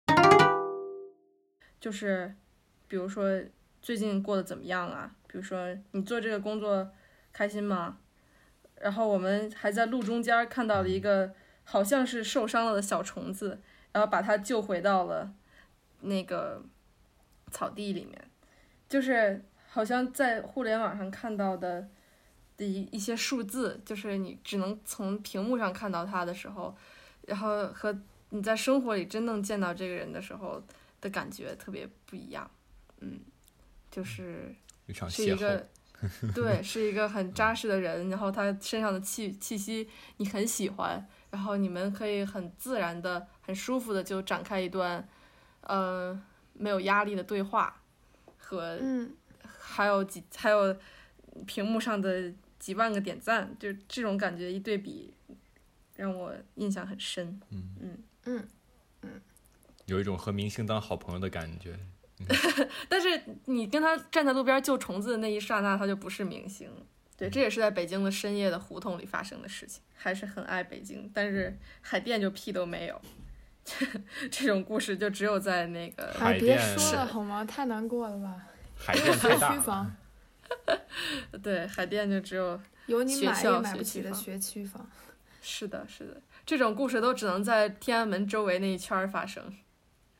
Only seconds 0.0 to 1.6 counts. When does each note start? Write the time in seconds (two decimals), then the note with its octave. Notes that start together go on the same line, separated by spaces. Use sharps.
0.08 D#4
0.17 F4
0.23 G4
0.31 G#4
0.39 G4 B4